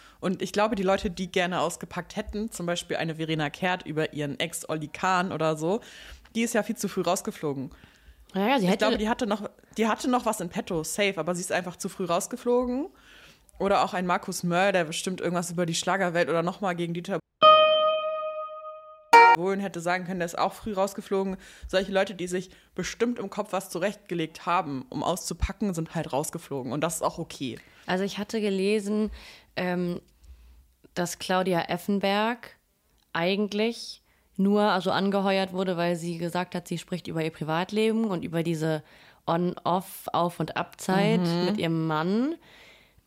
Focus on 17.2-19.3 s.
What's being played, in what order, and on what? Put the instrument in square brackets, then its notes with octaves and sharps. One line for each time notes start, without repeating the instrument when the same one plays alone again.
[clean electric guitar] D#5
[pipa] F#3 A#4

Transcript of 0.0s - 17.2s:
Und ich glaube, die Leute, die gerne ausgepackt hätten, zum Beispiel eine Verena Kehrt über ihren Ex Olli Kahn oder so, die ist ja viel zu früh rausgeflogen. Naja, sie Ich hätte glaube, die hatte noch, die hatte noch was in petto, safe, aber sie ist einfach zu früh rausgeflogen. Oder auch ein Markus Möll, der bestimmt irgendwas über die Schlagerwelt oder nochmal gegen Dieter